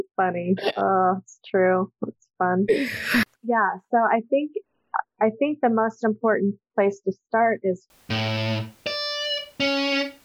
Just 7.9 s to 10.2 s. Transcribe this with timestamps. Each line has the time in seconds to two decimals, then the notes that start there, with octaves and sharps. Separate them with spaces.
8.10 A2
8.87 D5
9.60 C#4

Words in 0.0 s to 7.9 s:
funny. Oh, it's true. It's fun. Yeah. So I think, I think the most important place to start is